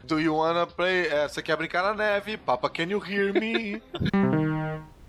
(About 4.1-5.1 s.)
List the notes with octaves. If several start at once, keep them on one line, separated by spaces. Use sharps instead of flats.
G3
C3
D#3